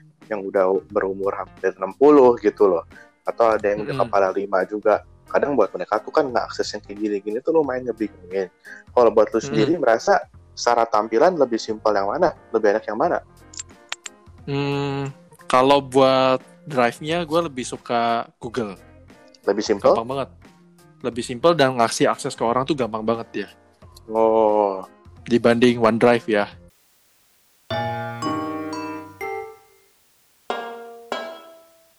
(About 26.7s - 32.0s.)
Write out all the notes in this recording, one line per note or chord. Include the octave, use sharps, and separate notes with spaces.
A#2 E5 G#5
G2 D#3 C#6
B5
G4 A4 C7
A#3
E4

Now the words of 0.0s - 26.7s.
yang udah berumur hampir 60 gitu loh. Atau ada yang udah Mm-mm. kepala lima juga. Kadang buat mereka tuh kan nggak akses yang kayak gini-gini tuh lumayan ngebingungin. Kalau buat lu sendiri merasa secara tampilan lebih simpel yang mana? Lebih enak yang mana? Hmm, kalau buat drive-nya gue lebih suka Google. Lebih simpel? Gampang banget. Lebih simpel dan ngasih akses ke orang tuh gampang banget ya. Oh, Dibanding OneDrive ya.